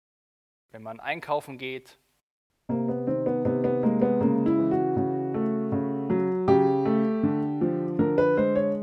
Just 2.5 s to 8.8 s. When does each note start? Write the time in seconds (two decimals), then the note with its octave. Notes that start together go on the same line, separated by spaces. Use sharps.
2.69 C3 A#3
2.88 B3
3.07 D#3 C4
3.26 B3
3.45 C3 B3
3.64 B3
3.83 G#3 A#3
4.02 B3
4.21 C#3 A#3
4.46 E4
4.59 E3
4.71 F#4
4.96 C#3
5.34 A3
5.72 C#3
6.10 F#3
6.48 C#3 G4
6.85 A3
7.23 D3
7.61 F3
7.99 D3 A#4
8.18 B4
8.37 G#3 C5
8.56 C#5